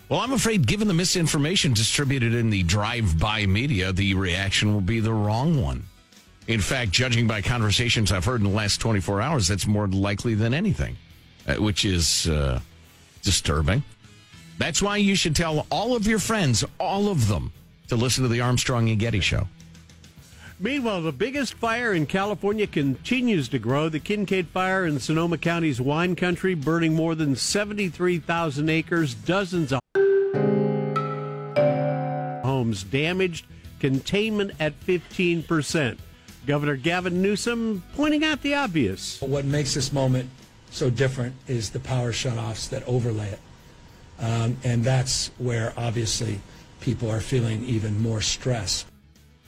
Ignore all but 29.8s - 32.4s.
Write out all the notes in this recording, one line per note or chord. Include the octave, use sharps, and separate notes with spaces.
G4
D3 G#3 C4
E6
D2 C4 D5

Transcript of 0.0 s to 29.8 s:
Well, I'm afraid, given the misinformation distributed in the drive-by media, the reaction will be the wrong one. In fact, judging by conversations I've heard in the last 24 hours, that's more likely than anything, uh, which is uh, disturbing. That's why you should tell all of your friends, all of them, to listen to the Armstrong and Getty show. Meanwhile, the biggest fire in California continues to grow. The Kincade Fire in Sonoma County's wine country, burning more than 73,000 acres, dozens of